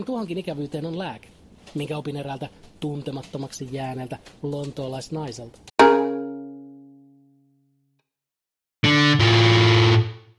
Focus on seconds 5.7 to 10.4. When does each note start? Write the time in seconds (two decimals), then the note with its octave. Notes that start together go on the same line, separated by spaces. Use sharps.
5.79 C#3 G#4 A#4
8.85 D3
9.20 A2 F4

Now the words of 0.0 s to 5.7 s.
tuohonkin ikävyyteen on lääke, minkä opin eräältä tuntemattomaksi jääneeltä lontoolaisnaiselta,